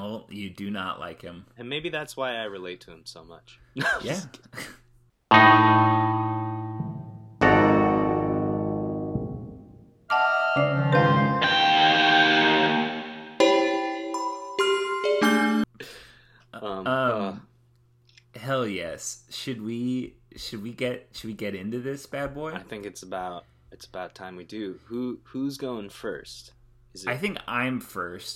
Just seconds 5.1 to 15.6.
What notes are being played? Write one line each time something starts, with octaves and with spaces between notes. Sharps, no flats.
A2 D#4
G#1 F2 F#4 A4 D5 A#5
D#5 E5 F#5 A5 D6 F6
C#3 C#4 D5
D#3 F3
F2 G#2 C#3 B4 C5 F5
D#2 G5
E4 G4 C5 C#5 G5 B5
B5
G4 C6 F6
G#4 D5
A3 D4 G#5 F6 G6 G7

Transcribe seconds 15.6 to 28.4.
Um, Um, uh, Hell yes. Should we should we get should we get into this bad boy? I think it's about it's about time we do. Who who's going first? It? I think I'm first.